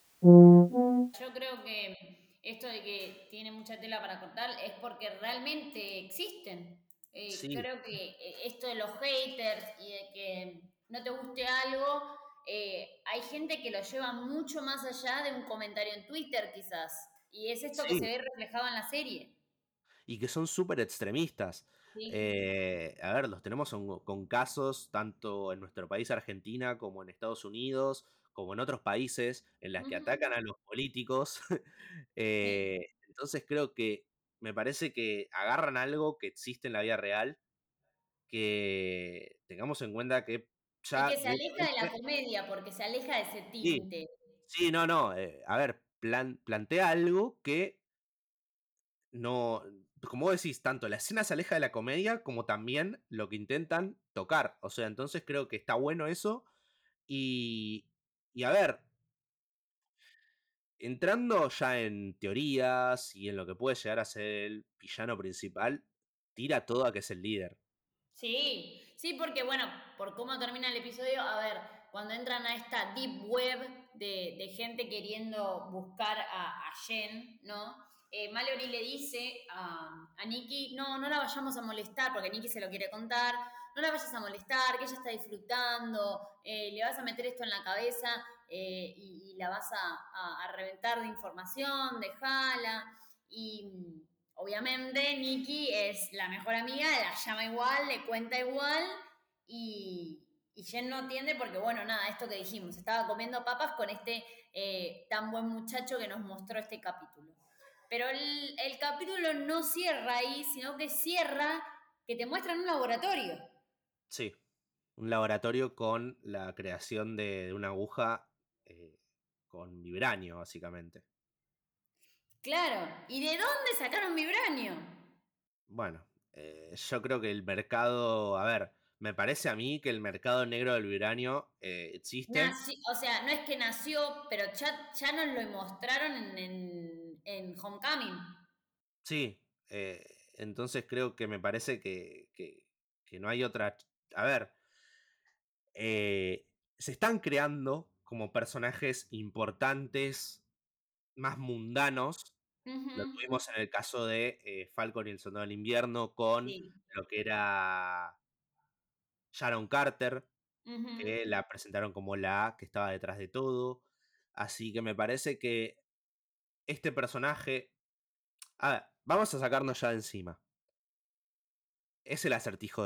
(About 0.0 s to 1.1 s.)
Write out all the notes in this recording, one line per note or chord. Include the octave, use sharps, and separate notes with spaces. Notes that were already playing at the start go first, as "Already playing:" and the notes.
F3
B3